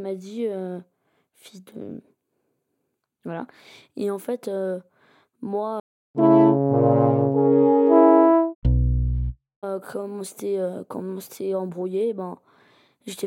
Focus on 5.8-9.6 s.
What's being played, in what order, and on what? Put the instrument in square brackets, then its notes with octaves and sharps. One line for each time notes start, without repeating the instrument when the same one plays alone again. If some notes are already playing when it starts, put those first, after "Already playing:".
[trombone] C#3 [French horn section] A3 E4
[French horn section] A#2
C#4 G#4 A#4
[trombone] E4
[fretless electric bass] B1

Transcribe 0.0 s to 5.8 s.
m'a dit euh, fils de. Voilà. Et en fait, euh, moi,